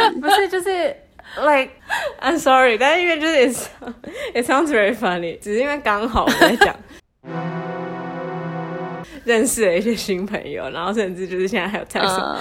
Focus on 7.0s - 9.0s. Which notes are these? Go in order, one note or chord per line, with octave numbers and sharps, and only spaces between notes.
C3 E3 F3 F#4